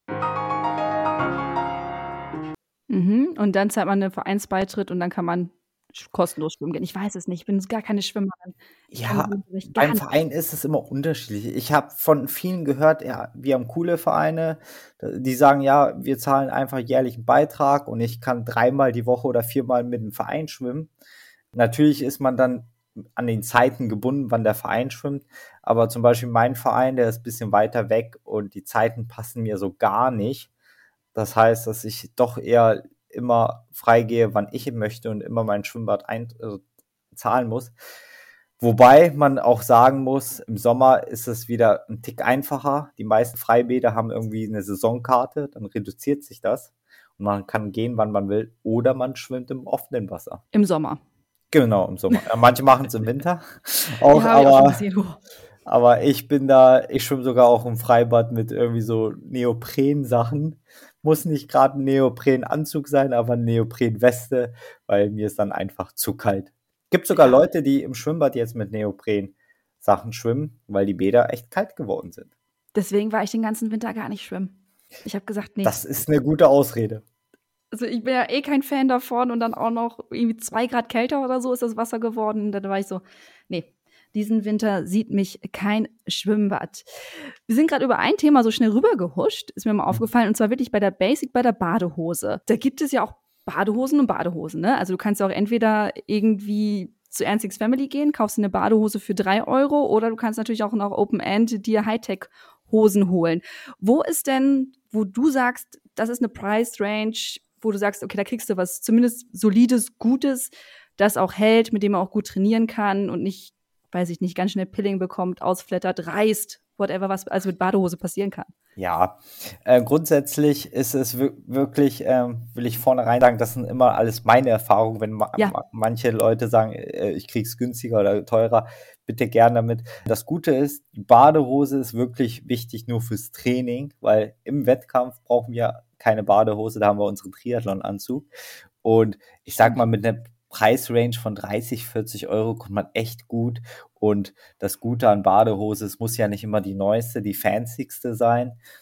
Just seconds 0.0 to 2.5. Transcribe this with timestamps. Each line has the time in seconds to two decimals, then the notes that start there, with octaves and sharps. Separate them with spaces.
0.08 G#2 D#3
0.22 A#5 D#6
0.36 G#5 C#6
0.50 G#5 C#6
0.64 F5 A#5
0.78 D#5 G#5
0.91 D#5 G#5
1.05 A#5 D#6
1.19 C#2 C#3 F3 C#6 F6
1.38 G#5 C#6
1.56 F5 A#5
2.33 D#3